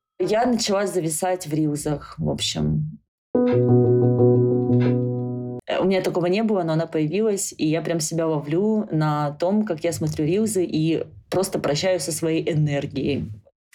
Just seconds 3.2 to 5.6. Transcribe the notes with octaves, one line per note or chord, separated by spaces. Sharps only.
B3
B2
B2
B2
B2
B2
B2
B3
B2
B3